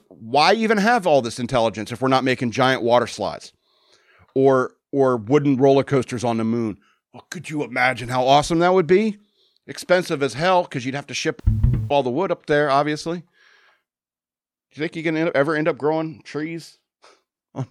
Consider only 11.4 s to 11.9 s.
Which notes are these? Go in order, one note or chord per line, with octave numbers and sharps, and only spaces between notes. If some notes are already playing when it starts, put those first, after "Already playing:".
A2
B2
A2